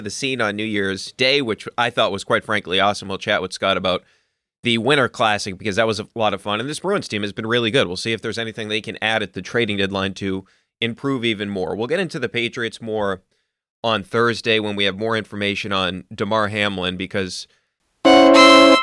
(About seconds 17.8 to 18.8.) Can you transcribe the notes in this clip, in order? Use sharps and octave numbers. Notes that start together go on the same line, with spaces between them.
C#4 E4 C5 F#5
C6 E6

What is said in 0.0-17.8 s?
the scene on New Year's Day, which I thought was quite frankly awesome. We'll chat with Scott about the Winter Classic because that was a lot of fun, and this Bruins team has been really good. We'll see if there's anything they can add at the trading deadline to improve even more. We'll get into the Patriots more on Thursday when we have more information on Damar Hamlin because–